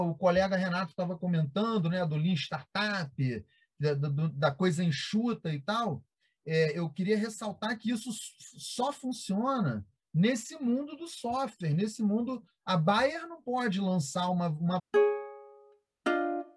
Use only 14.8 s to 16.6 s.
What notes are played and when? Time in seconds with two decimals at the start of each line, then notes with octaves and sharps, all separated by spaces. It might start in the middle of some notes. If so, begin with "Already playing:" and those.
14.94 G#4 C#5
16.06 D4 F4 D#5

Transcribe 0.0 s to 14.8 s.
O colega Renato estava comentando, né, do Lean Startup, da, da coisa enxuta e tal. É, eu queria ressaltar que isso só funciona nesse mundo do software, nesse mundo. A Bayer não pode lançar uma, uma